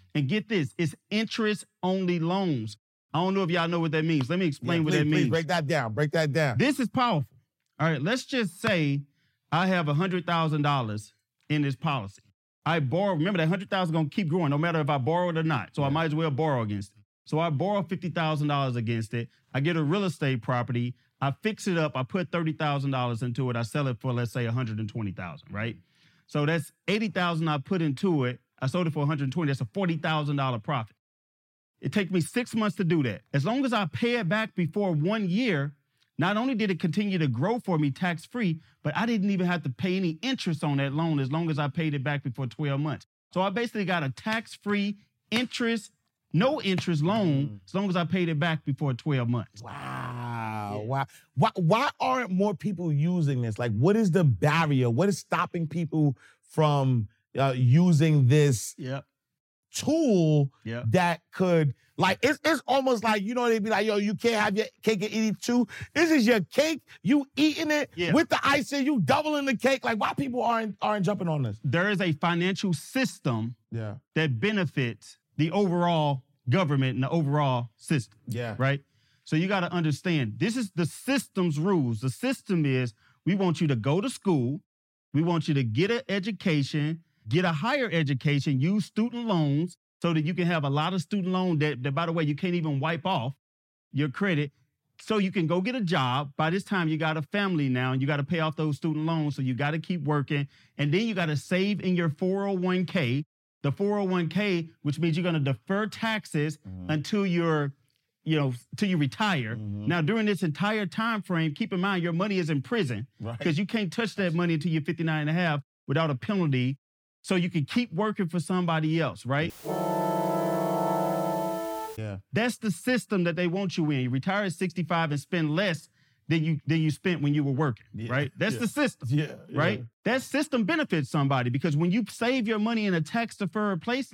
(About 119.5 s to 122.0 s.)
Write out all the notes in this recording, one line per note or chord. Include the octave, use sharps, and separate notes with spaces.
D#3 F3 F#3 E4 A4